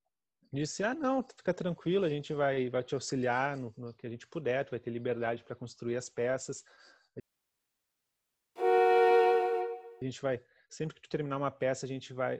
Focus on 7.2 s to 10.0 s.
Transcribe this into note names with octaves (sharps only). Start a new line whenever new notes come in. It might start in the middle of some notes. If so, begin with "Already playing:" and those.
F#4 A#4